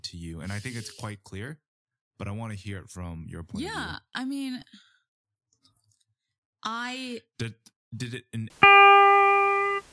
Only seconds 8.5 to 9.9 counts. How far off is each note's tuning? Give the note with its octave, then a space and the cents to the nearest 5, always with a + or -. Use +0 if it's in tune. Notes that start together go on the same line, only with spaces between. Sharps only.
G4 +30